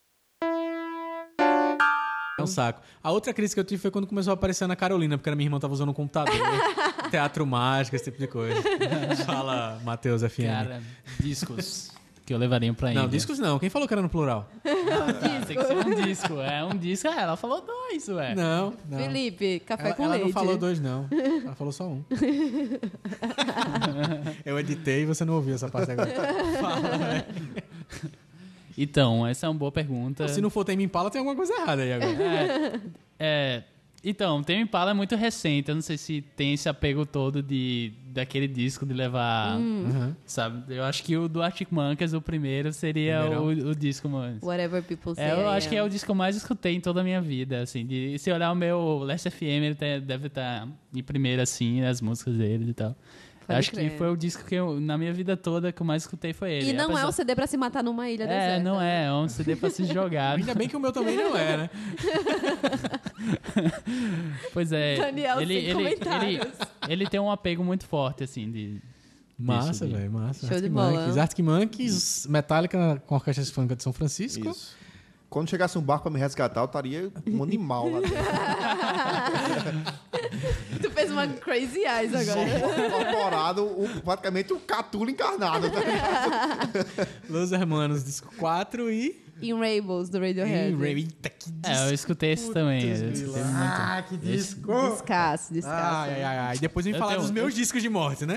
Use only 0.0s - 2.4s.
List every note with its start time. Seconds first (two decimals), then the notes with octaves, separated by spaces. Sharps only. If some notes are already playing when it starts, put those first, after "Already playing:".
0.42 E4
1.39 D4 F4 F#4 C#5 A5
1.80 A5 D6 D#6 F6 G6 G#6